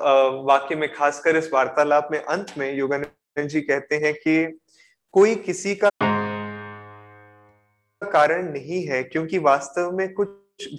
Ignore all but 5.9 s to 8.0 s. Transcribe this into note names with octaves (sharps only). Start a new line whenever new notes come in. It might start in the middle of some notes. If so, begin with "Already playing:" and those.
G#2 G#3 C5 A#5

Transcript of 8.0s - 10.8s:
कारण नहीं है क्योंकि वास्तव में कुछ